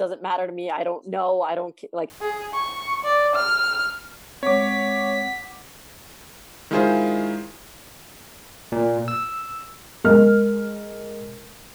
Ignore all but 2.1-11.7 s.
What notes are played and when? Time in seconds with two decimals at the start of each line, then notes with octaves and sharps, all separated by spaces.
2.21 G#4
2.54 C#6
3.04 D5
3.35 F6
4.43 G#3 C4 C#5 F#5 D6 B6
6.71 D#3 G#3 E4 F4 G#4 C5
8.72 A#2
9.08 E6
10.04 G#3 A#4 F6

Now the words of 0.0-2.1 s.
doesn't matter to me. I don't know. I don't like,